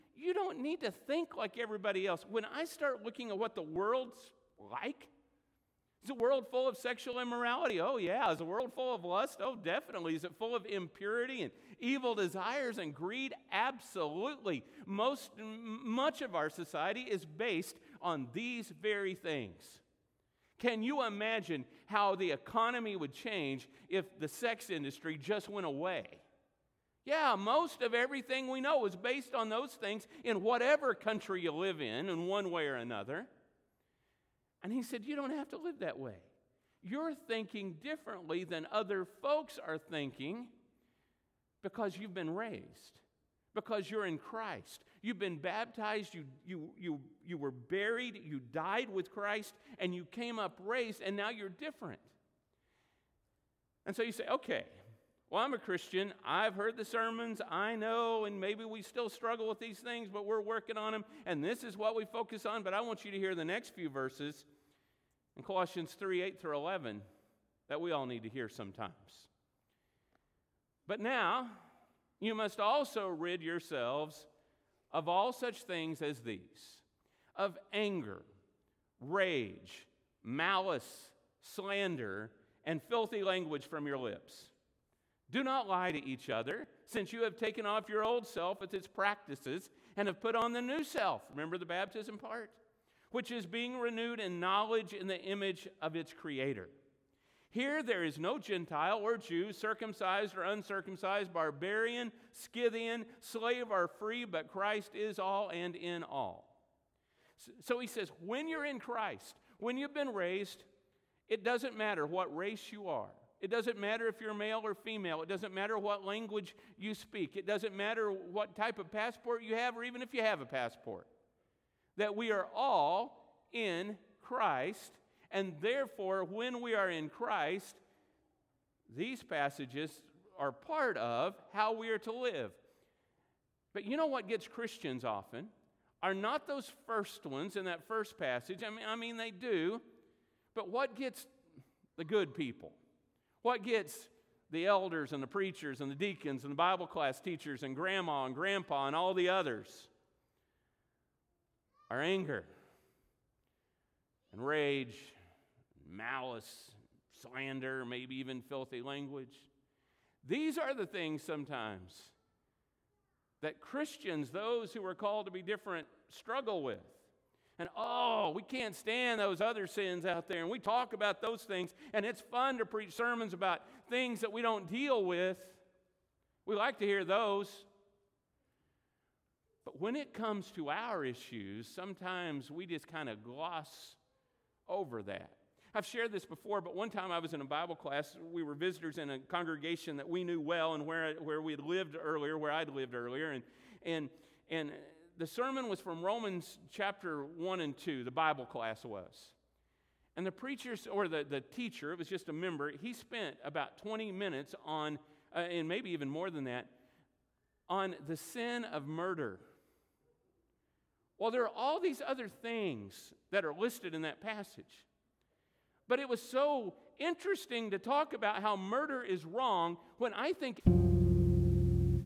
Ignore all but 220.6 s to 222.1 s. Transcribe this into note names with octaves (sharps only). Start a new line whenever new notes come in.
C2 F#2 F3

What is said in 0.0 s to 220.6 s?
You don't need to think like everybody else. When I start looking at what the world's like, is a world full of sexual immorality? Oh, yeah. Is a world full of lust? Oh, definitely. Is it full of impurity and evil desires and greed? Absolutely. Most, much of our society is based on these very things. Can you imagine how the economy would change if the sex industry just went away? Yeah, most of everything we know is based on those things in whatever country you live in, in one way or another. And he said, You don't have to live that way. You're thinking differently than other folks are thinking because you've been raised, because you're in Christ. You've been baptized, you, you, you, you were buried, you died with Christ, and you came up raised, and now you're different. And so you say, Okay, well, I'm a Christian. I've heard the sermons. I know, and maybe we still struggle with these things, but we're working on them. And this is what we focus on. But I want you to hear the next few verses in Colossians 3 8 through 11 that we all need to hear sometimes. But now, you must also rid yourselves of all such things as these of anger, rage, malice, slander, and filthy language from your lips. Do not lie to each other, since you have taken off your old self with its practices and have put on the new self. Remember the baptism part? which is being renewed in knowledge in the image of its creator. Here there is no Gentile or Jew, circumcised or uncircumcised, barbarian, Scythian, slave or free, but Christ is all and in all. So he says, when you're in Christ, when you've been raised, it doesn't matter what race you are. It doesn't matter if you're male or female. It doesn't matter what language you speak. It doesn't matter what type of passport you have, or even if you have a passport that we are all in Christ, and therefore, when we are in Christ, these passages are part of how we are to live. But you know what gets Christians often? Are not those first ones in that first passage. I mean, I mean, they do. But what gets the good people? What gets the elders and the preachers and the deacons and the Bible class teachers and grandma and grandpa and all the others? our anger and rage, malice, slander, maybe even filthy language. These are the things sometimes that Christians, those who are called to be different, struggle with. And oh, we can't stand those other sins out there. And we talk about those things, and it's fun to preach sermons about things that we don't deal with. We like to hear those. But when it comes to our issues, sometimes we just kind of gloss over that. I've shared this before, but one time I was in a Bible class. We were visitors in a congregation that we knew well and where, where we had lived earlier, where I'd lived earlier. And, and, and the sermon was from Romans chapter 1 and 2, the Bible class was. And the preacher, or the, the teacher, it was just a member, he spent about 20 minutes on, uh, and maybe even more than that, on the sin of murder. Well, there are all these other things that are listed in that passage. But it was so interesting to talk about how murder is wrong when I think